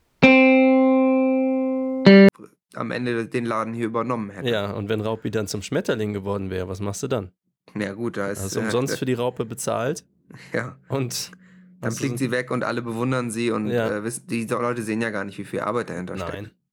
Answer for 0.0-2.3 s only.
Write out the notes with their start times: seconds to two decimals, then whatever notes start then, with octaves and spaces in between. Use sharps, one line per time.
0.23 C4
2.06 G3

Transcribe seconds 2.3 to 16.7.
am Ende den Laden hier übernommen hätte. Ja, und wenn Raupi dann zum Schmetterling geworden wäre, was machst du dann? Ja gut, da ist Hast du umsonst äh, für die Raupe bezahlt ja, und dann so- sie weg und alle bewundern sie und Ja. äh, wissen, die Leute sehen ja gar nicht, wie viel Arbeit dahinter steckt. Nein,